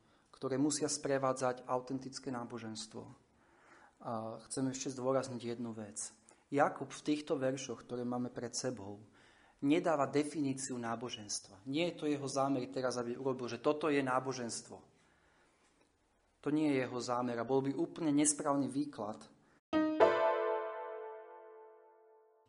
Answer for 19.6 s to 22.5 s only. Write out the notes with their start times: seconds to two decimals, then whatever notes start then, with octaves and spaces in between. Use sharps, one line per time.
19.73 D#4
20.00 F4 A4 B4 C5 D5 E5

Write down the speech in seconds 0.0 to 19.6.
ktoré musia sprevádzať autentické náboženstvo. A chcem ešte zdôrazniť jednu vec. Jakub v týchto veršoch, ktoré máme pred sebou, nedáva definíciu náboženstva. Nie je to jeho zámer teraz, aby urobil, že toto je náboženstvo. To nie je jeho zámer a bol by úplne nesprávny výklad